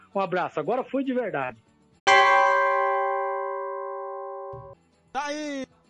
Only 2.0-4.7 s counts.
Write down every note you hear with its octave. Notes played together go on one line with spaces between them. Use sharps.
G4 C#5 G5 B5 C6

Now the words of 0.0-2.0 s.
Um abraço. Agora foi de verdade.